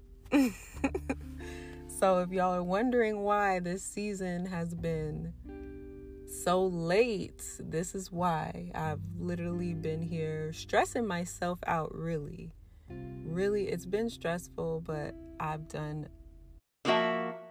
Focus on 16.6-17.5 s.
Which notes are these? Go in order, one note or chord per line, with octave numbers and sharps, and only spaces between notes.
D3 F3 A#3 F#4 E5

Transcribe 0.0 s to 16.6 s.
so, if y'all are wondering why this season has been so late, this is why. I've literally been here stressing myself out, really. Really, it's been stressful, but I've done